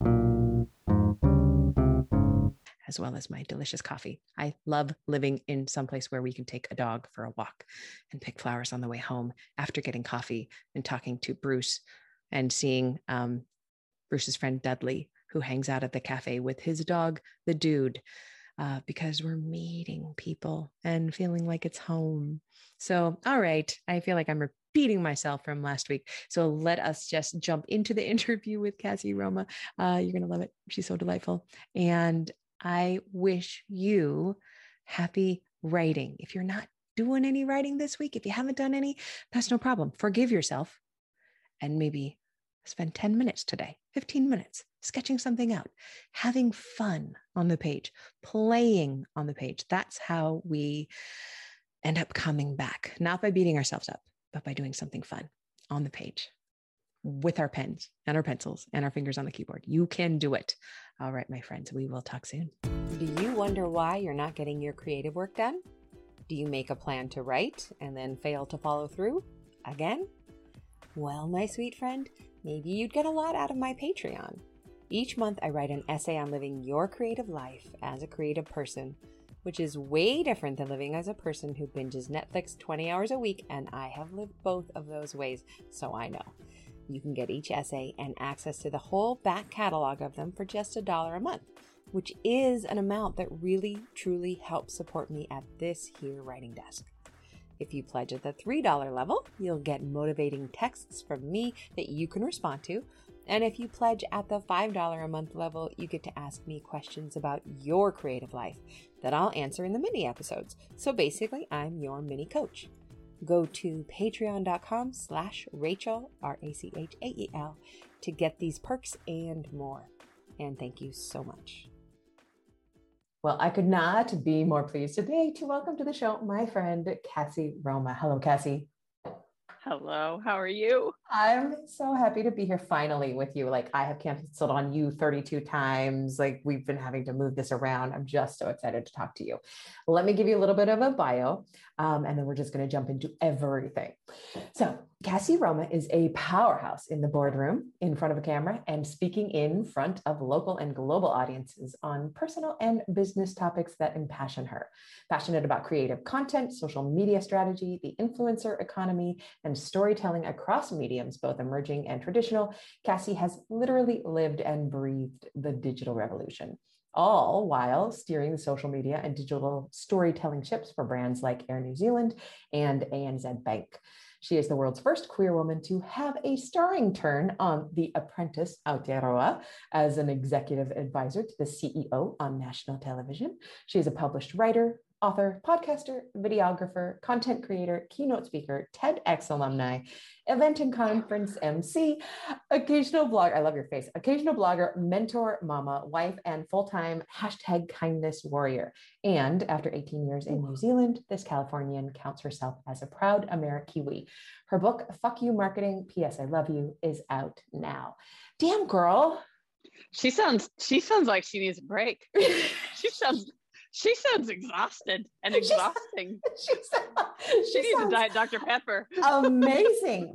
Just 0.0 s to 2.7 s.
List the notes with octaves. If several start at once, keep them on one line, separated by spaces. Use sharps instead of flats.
B1 A#2
F2 G#2
D2 C#3 G3
C#2 C3
F#1 G#2 C#3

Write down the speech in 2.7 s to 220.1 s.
as well as my delicious coffee. I love living in some place where we can take a dog for a walk and pick flowers on the way home after getting coffee and talking to Bruce and seeing um, Bruce's friend Dudley, who hangs out at the cafe with his dog, the dude. Uh, because we're meeting people and feeling like it's home. So, all right, I feel like I'm beating myself from last week. So let us just jump into the interview with Cassie Roma. Uh, you're going to love it. She's so delightful. And I wish you happy writing. If you're not doing any writing this week, if you haven't done any, that's no problem. Forgive yourself and maybe spend 10 minutes today, 15 minutes sketching something out, having fun on the page, playing on the page. That's how we end up coming back, not by beating ourselves up, but by doing something fun on the page with our pens and our pencils and our fingers on the keyboard. You can do it. All right, my friends, we will talk soon. Do you wonder why you're not getting your creative work done? Do you make a plan to write and then fail to follow through again? Well, my sweet friend, maybe you'd get a lot out of my Patreon. Each month, I write an essay on living your creative life as a creative person which is way different than living as a person who binges Netflix 20 hours a week, and I have lived both of those ways, so I know. You can get each essay and access to the whole back catalog of them for just a dollar a month, which is an amount that really truly helps support me at this here writing desk. If you pledge at the $3 level, you'll get motivating texts from me that you can respond to. And if you pledge at the $5 a month level, you get to ask me questions about your creative life that I'll answer in the mini episodes. So basically, I'm your mini coach. Go to patreon.com slash Rachael, R-A-C-H-A-E-L, to get these perks and more. And thank you so much. Well, I could not be more pleased today to welcome to the show my friend Cassie Roma. Hello, Cassie. Hello, how are you? I'm so happy to be here finally with you. Like, I have canceled on you 32 times. Like, we've been having to move this around. I'm just so excited to talk to you. Let me give you a little bit of a bio, um, and then we're just going to jump into everything. So, Cassie Roma is a powerhouse in the boardroom, in front of a camera, and speaking in front of local and global audiences on personal and business topics that impassion her. Passionate about creative content, social media strategy, the influencer economy, and storytelling across mediums, both emerging and traditional, Cassie has literally lived and breathed the digital revolution all while steering the social media and digital storytelling ships for brands like Air New Zealand and ANZ Bank. She is the world's first queer woman to have a starring turn on The Apprentice Aotearoa as an executive advisor to the CEO on national television. She is a published writer, author, podcaster, videographer, content creator, keynote speaker, TEDx alumni, event and conference MC, occasional blogger. I love your face. Occasional blogger, mentor, mama, wife, and full time hashtag kindness warrior. And after 18 years in New Zealand, this Californian counts herself as a proud Amerikiwi. Her book, Fuck You Marketing, P.S. I Love You, is out now. Damn, girl. She sounds she sounds like she needs a break. she sounds she sounds exhausted and exhausting. she, she, she needs a diet Dr. Pepper. amazing.